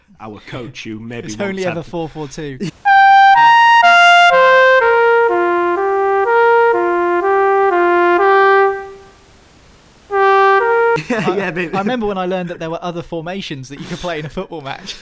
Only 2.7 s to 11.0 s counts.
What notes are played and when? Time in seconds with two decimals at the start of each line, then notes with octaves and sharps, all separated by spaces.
2.87 G5
3.36 A#5
3.83 F5
4.32 C5
4.81 A#4
5.29 F4
5.77 G4
6.26 A#4
6.74 F4
7.22 G4
7.71 F4
8.19 G4
10.12 G4
10.60 A#4